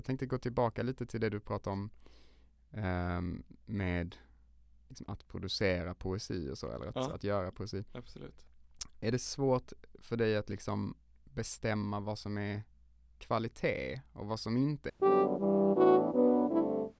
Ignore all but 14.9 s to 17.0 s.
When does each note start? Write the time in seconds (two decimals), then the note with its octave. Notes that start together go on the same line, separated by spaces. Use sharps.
15.01 F#2 D3 G3 B3 G4
15.38 G2 E3 G3
15.74 A2 E3 B3 D4 F#4
16.11 F#2 F#3 B3 D4
16.47 G2 D3 A3 C4 E4